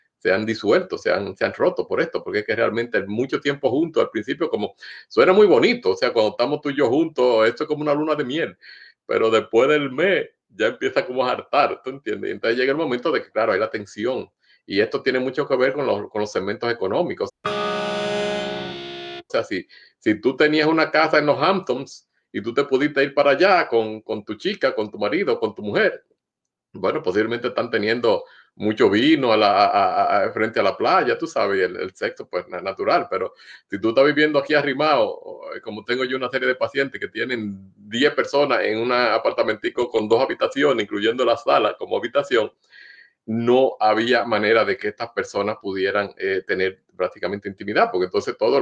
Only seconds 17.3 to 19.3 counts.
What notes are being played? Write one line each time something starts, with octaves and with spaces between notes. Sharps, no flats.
F#3 G#3 F4 G#4 D6 D#6